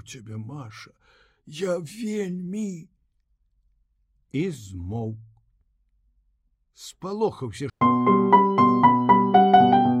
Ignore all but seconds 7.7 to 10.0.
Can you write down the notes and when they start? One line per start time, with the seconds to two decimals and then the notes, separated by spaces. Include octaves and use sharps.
7.81 B2 C6
8.06 G3 C6
8.32 G3 B5
8.58 B2 C6
8.83 B2 B5
9.09 G3 B5
9.34 G3 F#5
9.53 F#5
9.60 B2
9.72 G5
9.85 B2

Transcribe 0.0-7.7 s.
цябе маша я вельмі і змоўк. Спалохаўся